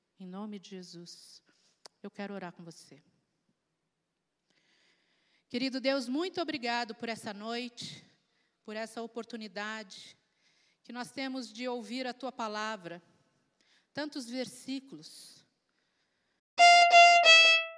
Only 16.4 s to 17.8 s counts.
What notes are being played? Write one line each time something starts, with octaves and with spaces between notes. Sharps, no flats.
F5
F5
E5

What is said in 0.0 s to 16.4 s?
em nome de Jesus. Eu quero orar com você. Querido Deus, muito obrigado por essa noite, por essa oportunidade que nós temos de ouvir a tua palavra. Tantos versículos,